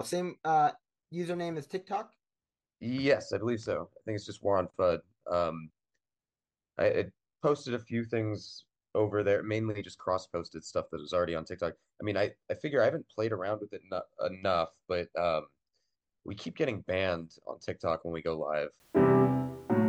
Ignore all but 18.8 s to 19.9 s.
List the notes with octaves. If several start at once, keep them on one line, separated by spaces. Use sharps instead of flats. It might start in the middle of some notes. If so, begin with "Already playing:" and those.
E2 C3 G3 C4 E4
A2 F#3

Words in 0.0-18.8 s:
Same uh username as TikTok? Yes, I believe so. I think it's just War on FUD. Um, I, I posted a few things over there, mainly just cross-posted stuff that was already on TikTok. I mean, I, I figure I haven't played around with it no enough, but um, we keep getting banned on TikTok when we go live.